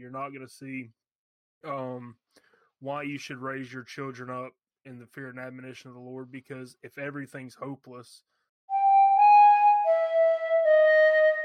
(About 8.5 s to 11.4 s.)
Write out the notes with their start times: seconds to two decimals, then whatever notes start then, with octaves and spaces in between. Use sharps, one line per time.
8.70 G5
9.16 G#5
9.85 E5
10.64 D#5